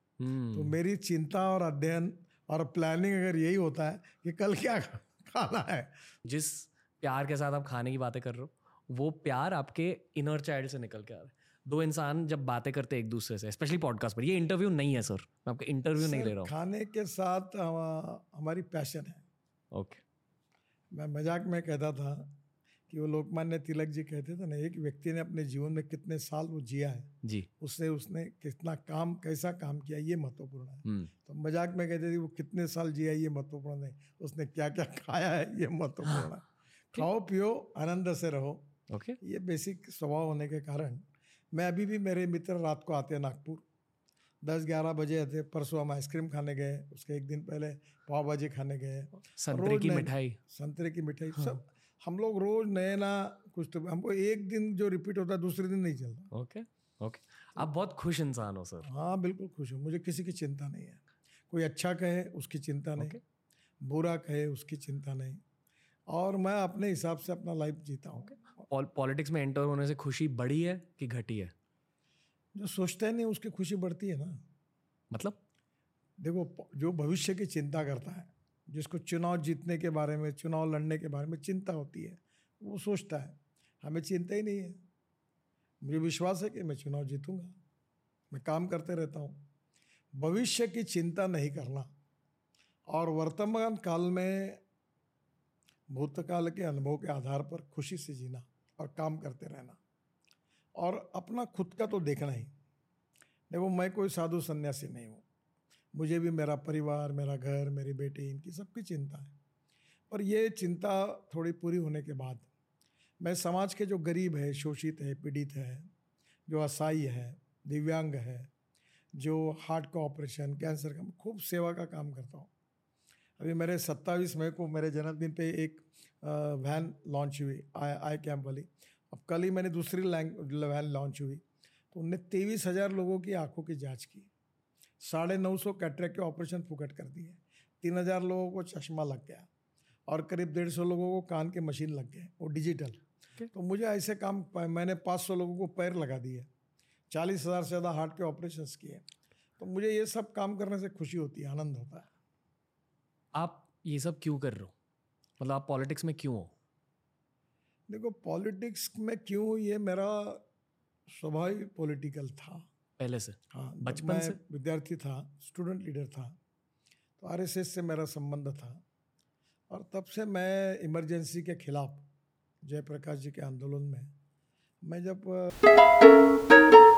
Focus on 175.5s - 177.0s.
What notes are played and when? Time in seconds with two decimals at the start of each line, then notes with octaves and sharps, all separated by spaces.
175.63 G#4 E5
175.77 E5 F5 B5
176.01 C#4 A4 A#4 E5
176.50 D#4 A#4 C#5
176.72 A4 A#5